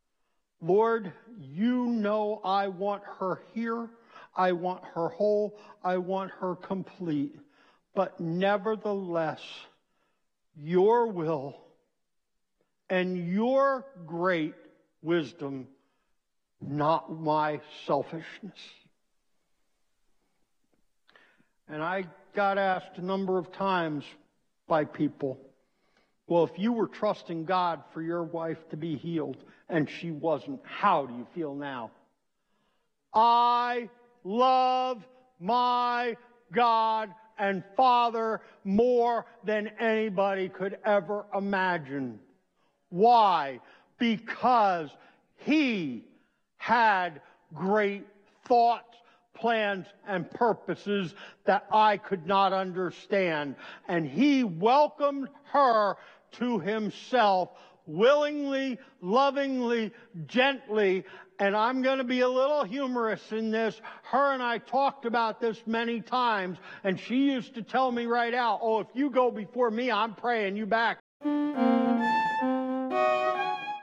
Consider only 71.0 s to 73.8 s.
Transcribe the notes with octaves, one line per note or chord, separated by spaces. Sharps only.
D4
A#3 C4
A5
C4
F#4 D#5
G#5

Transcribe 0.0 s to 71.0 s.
Lord, you know I want her here. I want her whole. I want her complete. But nevertheless, your will and your great wisdom, not my selfishness. And I got asked a number of times by people, Well, if you were trusting God for your wife to be healed and she wasn't, how do you feel now? I love my God and Father more than anybody could ever imagine. Why? Because He had great thoughts, plans, and purposes that I could not understand. And He welcomed her to Himself willingly, lovingly, gently, and I'm going to be a little humorous in this. Her and I talked about this many times, and she used to tell me right out, oh, if you go before me, I'm praying you back.